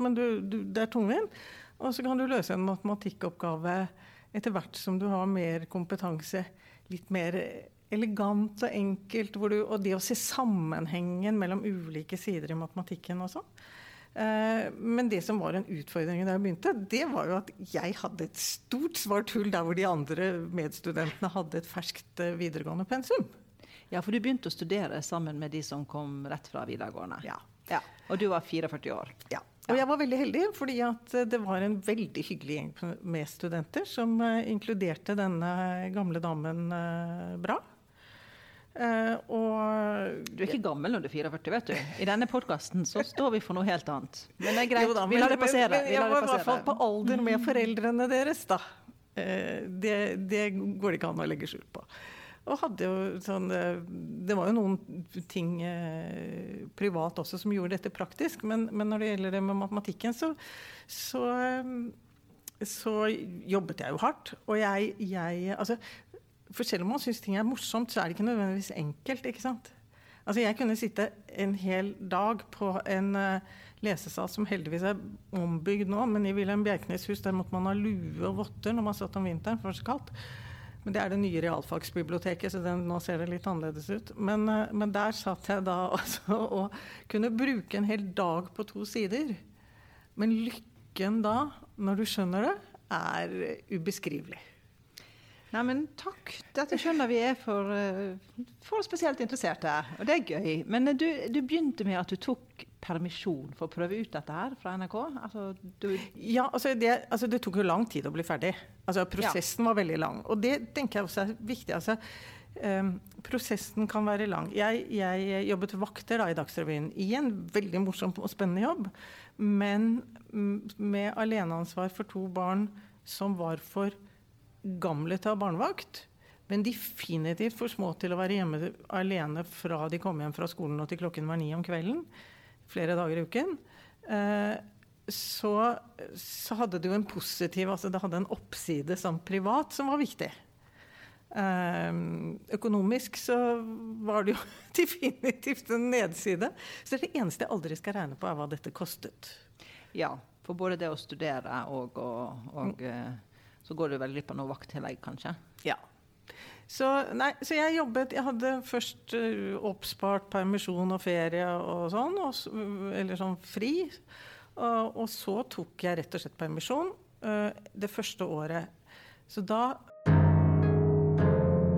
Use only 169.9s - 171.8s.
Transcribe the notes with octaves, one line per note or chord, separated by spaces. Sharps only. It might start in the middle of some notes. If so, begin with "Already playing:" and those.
Already playing: D#5
G#1 F#2 D#3 G#3
G#4
F#1 F2 F3 G#3